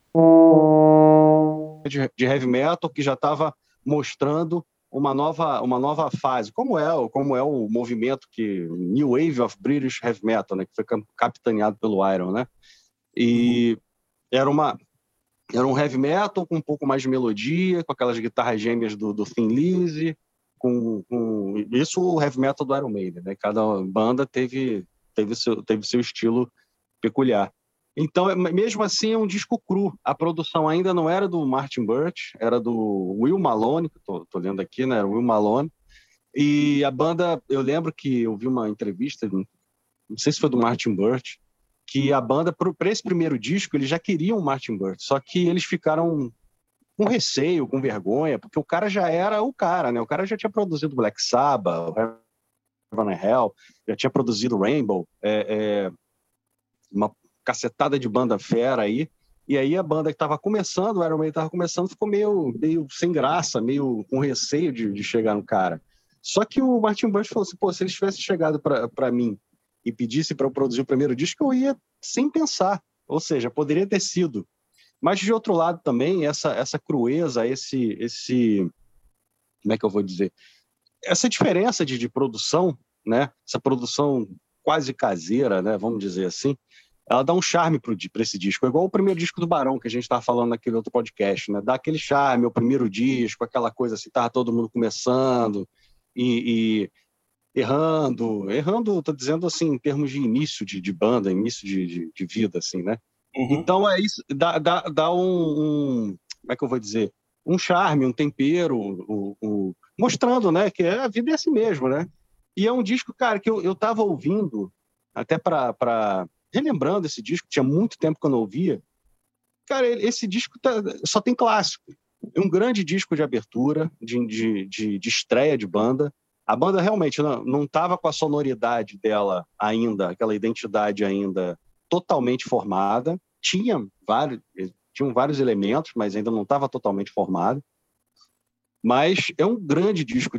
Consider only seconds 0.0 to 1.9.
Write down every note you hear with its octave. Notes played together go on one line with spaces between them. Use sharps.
E3
D#3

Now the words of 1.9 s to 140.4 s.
de heavy metal que já estava mostrando uma nova, uma nova fase, como é, como é o movimento que New Wave of British Heavy Metal, né, que foi capitaneado pelo Iron, né? E era uma era um heavy metal com um pouco mais de melodia, com aquelas guitarras gêmeas do, do Thin Lizzy, com, com isso o heavy metal do Iron Maiden, né? Cada banda teve teve seu teve seu estilo peculiar. Então, é, mesmo assim, é um disco cru. A produção ainda não era do Martin Birch, era do Will Malone, que eu tô, lendo aqui, né? Will Malone. E a banda, eu lembro que eu vi uma entrevista, não sei se foi do Martin Birch, que a banda, para esse primeiro disco, eles já queriam o Martin Birch, só que eles ficaram com receio, com vergonha, porque o cara já era o cara, né? O cara já tinha produzido Black Sabbath, Heaven and Hell, já tinha produzido Rainbow, é, é, uma cacetada de banda fera aí. E aí a banda que estava começando, o Iron Maiden estava começando, ficou meio, meio sem graça, meio com receio de, de chegar no cara. Só que o Martin Bush falou assim, pô, se eles tivessem chegado para mim e pedisse para eu produzir o primeiro disco, eu ia sem pensar. Ou seja, poderia ter sido. Mas de outro lado também, essa, essa crueza, esse, esse. Como é que eu vou dizer? Essa diferença de, de produção, né? Essa produção quase caseira, né? Vamos dizer assim, ela dá um charme para esse disco. É igual o primeiro disco do Barão, que a gente estava falando naquele outro podcast, né? Dá aquele charme, o primeiro disco, aquela coisa assim, tava todo mundo começando e, e errando. Errando, tô dizendo assim, em termos de início de, de banda, início de, de, de, vida, assim, né? Uhum. Então é isso, dá, dá, dá um, um, Como é que eu vou dizer? Um charme, um tempero, um, um, mostrando, né? Que a vida é assim mesmo, né? E é um disco, cara, que eu, eu tava ouvindo, até para relembrando esse disco, tinha muito tempo que eu não ouvia. Cara, esse disco tá, só tem clássico. É um grande disco de abertura, de, de, de, de estreia de banda. A banda realmente não estava com a sonoridade dela ainda, aquela identidade ainda totalmente formada. Tinha vários, tinham vários elementos, mas ainda não estava totalmente formada. Mas é um grande disco